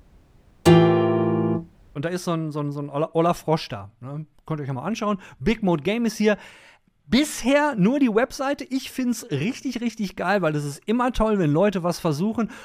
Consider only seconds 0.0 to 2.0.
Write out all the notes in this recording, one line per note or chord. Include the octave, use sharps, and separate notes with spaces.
A2 E3 F4 G4 A#4